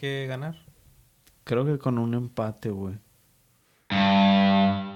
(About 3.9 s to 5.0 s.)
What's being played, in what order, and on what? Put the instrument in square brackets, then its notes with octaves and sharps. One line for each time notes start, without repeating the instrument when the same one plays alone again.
[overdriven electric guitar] G2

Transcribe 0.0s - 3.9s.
que ganar. Creo que con un empate, güey.